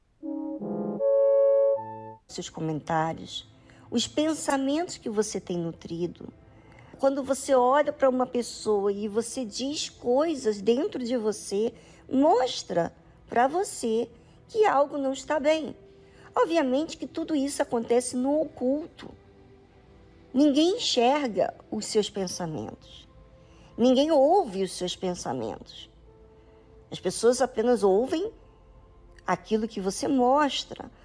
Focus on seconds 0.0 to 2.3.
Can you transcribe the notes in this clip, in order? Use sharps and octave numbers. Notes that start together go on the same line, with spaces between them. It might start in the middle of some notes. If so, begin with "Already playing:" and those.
C#4 D#4
D3 E3 F3 G3 G#3
A4 C#5
A2 A5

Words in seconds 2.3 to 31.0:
seus comentários, os pensamentos que você tem nutrido, quando você olha para uma pessoa e você diz coisas dentro de você, mostra para você que algo não está bem. Obviamente que tudo isso acontece no oculto. Ninguém enxerga os seus pensamentos. Ninguém ouve os seus pensamentos. As pessoas apenas ouvem aquilo que você mostra.